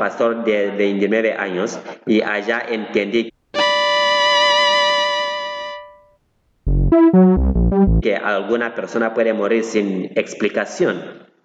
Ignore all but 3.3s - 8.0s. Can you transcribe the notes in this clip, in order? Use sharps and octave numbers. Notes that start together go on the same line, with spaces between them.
D5 B5
F#1
E4
F#3
C2
A#1
G3
A1